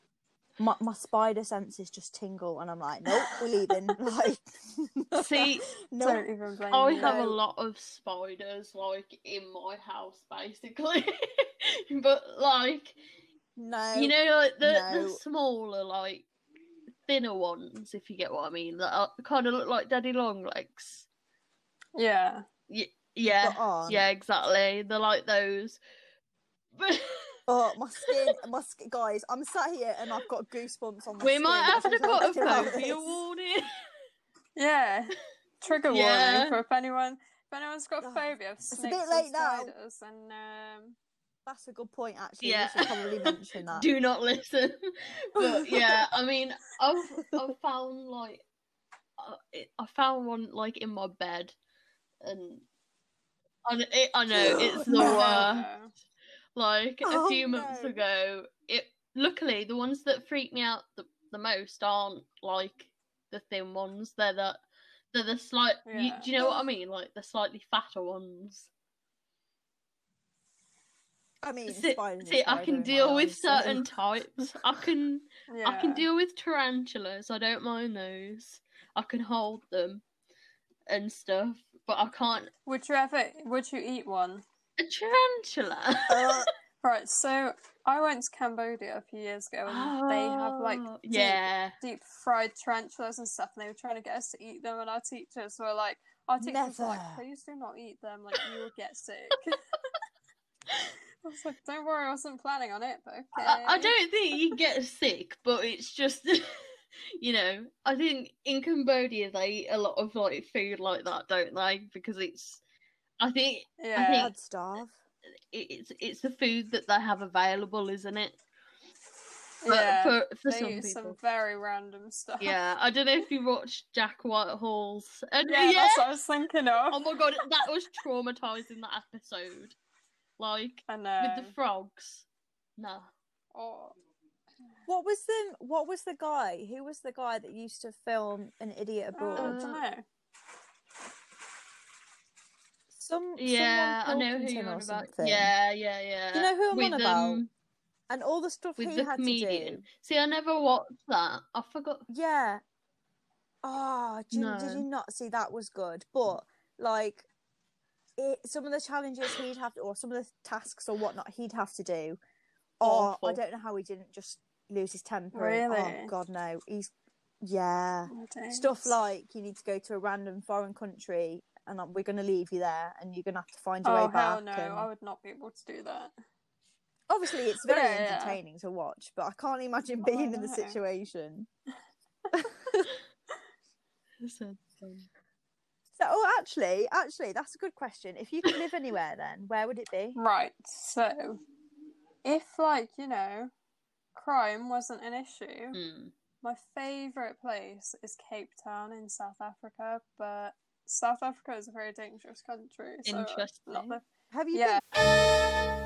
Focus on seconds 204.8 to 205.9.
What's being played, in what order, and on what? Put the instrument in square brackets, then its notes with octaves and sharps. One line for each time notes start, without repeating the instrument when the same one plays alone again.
[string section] C#2 A4 A6 [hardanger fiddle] D#5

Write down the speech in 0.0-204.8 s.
My my spider senses just tingle, and I'm like, nope, we're leaving. like, see, no, Don't even blame I me. have a lot of spiders like in my house, basically. but like, no, you know, like the, no. the smaller, like thinner ones, if you get what I mean, that are, kind of look like Daddy Long Legs. Yeah. Yeah, But yeah, exactly. They're like those. But Oh, my skin, my skin, guys. I'm sat here and I've got goosebumps on my we skin. might have to put a phobia warning. Yeah. trigger Yeah. warning for if anyone if anyone's got a Oh, phobia of a snakes bit and late now. and um, That's a good point, actually. Yeah. We should probably mention that. Do not listen. but yeah, I mean, I've I've found like uh, it, I found one like in my bed, and I, it, I know it's the worst. Like a Oh, few months ago, it luckily the ones that freak me out the, the most aren't like the thin ones. They're the they're the slight. You, do you know what I mean? Like the slightly fatter ones. I mean, See, see I can deal with eyes, so- certain types. I can yeah. I can deal with tarantulas. I don't mind those. I can hold them and stuff, but I can't. Would you ever? Would you eat one? A tarantula. Uh, Right. So I went to Cambodia a few years ago, and they have like Oh, deep, yeah. deep fried tarantulas and stuff, and they were trying to get us to eat them, and our teachers were like, our teachers were like, please do not eat them, like you will get sick. I was like, don't worry, I wasn't planning on it, but okay. I, I don't think you get sick, but it's just, you know, I think in Cambodia they eat a lot of like food like that, don't they? Because it's, I think Yeah. I'd starve. it's it's the food that they have available, isn't it? For, yeah. for, for they some eat people. some very random stuff. Yeah, I don't know if you watched Jack Whitehall's. Uh, and Yeah, that's what I was thinking of. Oh my god, that was traumatizing that episode. Like I know. with the frogs. No. Oh, What was the What was the guy? Who was the guy that used to film an idiot oh, I abroad? don't know. Some Yeah, I know who you're or on about. something. Yeah, yeah, yeah. You know who I'm with, on about? Um, and all the stuff with he the had comedian. to do. See, I never watched that. I forgot. Yeah. Oh, do you, did you not see that was good? But like, it, some of the challenges he'd have to, or some of the tasks or whatnot he'd have to do. Oh, Awful. I don't know how he didn't just lose his temper. Really? Oh God, no. He's yeah. Stuff like you need to go to a random foreign country and we're going to leave you there and you're going to have to find your Oh way back. hell no! and- I would not be able to do that. Obviously, it's very Yeah, yeah. entertaining to watch, but I can't imagine Oh, being I in the situation. So, oh, actually, actually, that's a good question. If you could live anywhere, then where would it be? Right. So, if like you know, crime wasn't an issue, hmm. my favorite place is Cape Town in South Africa. But South Africa is a very dangerous country. So Interesting. Not the... Have you yeah.